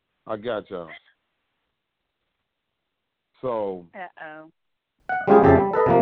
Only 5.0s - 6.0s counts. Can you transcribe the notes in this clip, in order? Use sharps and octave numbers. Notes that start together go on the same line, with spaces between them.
F#5
G3 G#3 C#4 F4 G4 G#4
F2 C#3 G4 E5 A5
G3
A4 B4 D#5
C3 F3 A#3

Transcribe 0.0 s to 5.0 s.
I got y'all. So uh oh.